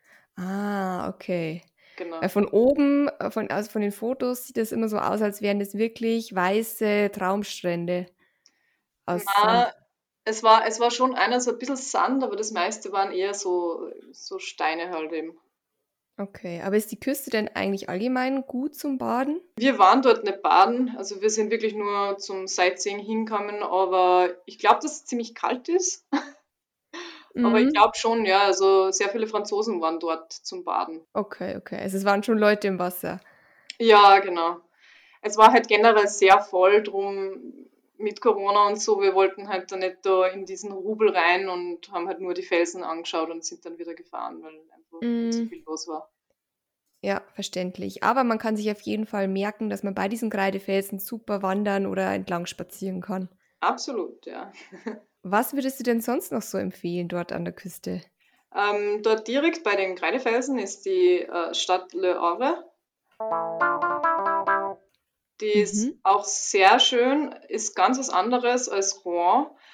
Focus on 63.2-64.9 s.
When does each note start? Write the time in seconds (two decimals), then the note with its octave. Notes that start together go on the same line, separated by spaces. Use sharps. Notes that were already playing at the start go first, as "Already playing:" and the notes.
Already playing: A3
63.31 E3
63.60 D4 F4
63.82 F4
63.90 D4
64.03 E4
64.18 G3
64.26 E4
64.47 G3 E4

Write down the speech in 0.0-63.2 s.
Ah, okay. Genau. Weil von oben, äh, von, also von den Fotos sieht es immer so aus, als wären das wirklich weiße Traumstrände. Aus Na, es war, es war schon einer so ein bisschen Sand, aber das meiste waren eher so, so Steine halt eben. Okay, aber ist die Küste denn eigentlich allgemein gut zum Baden? Wir waren dort nicht baden, also wir sind wirklich nur zum Sightseeing hingekommen, aber ich glaube, dass es ziemlich kalt ist. Mhm. Aber ich mhm. glaube schon, ja, also sehr viele Franzosen waren dort zum Baden. Okay, okay. Also es waren schon Leute im Wasser. Ja, genau. Es war halt generell sehr voll drum mit Corona und so. Wir wollten halt da nicht da in diesen Rubel rein und haben halt nur die Felsen angeschaut und sind dann wieder gefahren, weil einfach mm. zu viel los war. Ja, verständlich. Aber man kann sich auf jeden Fall merken, dass man bei diesen Kreidefelsen super wandern oder entlang spazieren kann. Absolut, ja. Was würdest du denn sonst noch so empfehlen dort an der Küste? Ähm, dort direkt bei den Kreidefelsen ist die äh, Stadt Le Havre.